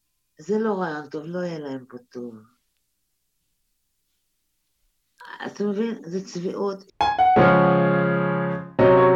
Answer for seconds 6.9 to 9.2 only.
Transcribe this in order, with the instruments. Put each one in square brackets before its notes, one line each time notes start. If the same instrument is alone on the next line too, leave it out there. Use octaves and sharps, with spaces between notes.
[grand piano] G#5
F#5
C#3 F3 G#3 C#4
C3 F#3 C#4 D#5
C#5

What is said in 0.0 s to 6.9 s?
זה לא רעיון טוב, לא יהיה להם פה טוב. אתה מבין? זו צביעות